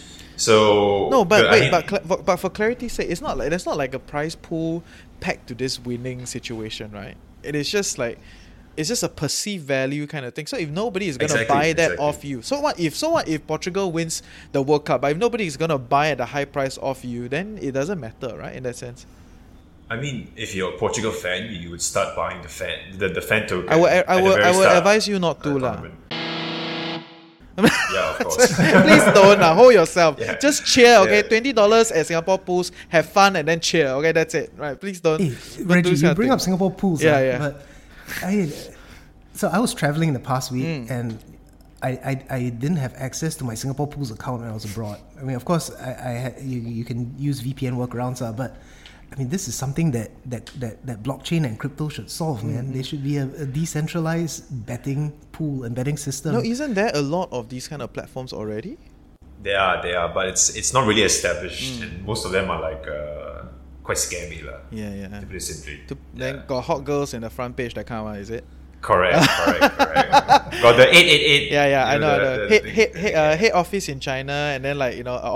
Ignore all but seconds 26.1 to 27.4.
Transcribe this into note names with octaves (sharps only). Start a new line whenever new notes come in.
E3 A#3